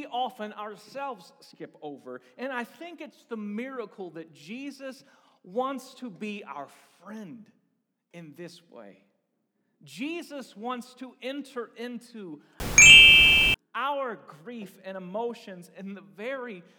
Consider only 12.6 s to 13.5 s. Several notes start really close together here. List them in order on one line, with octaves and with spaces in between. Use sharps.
D7 E7 G7 F7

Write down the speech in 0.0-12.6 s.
often ourselves skip over. And I think it's the miracle that Jesus wants to be our friend in this way. Jesus wants to enter into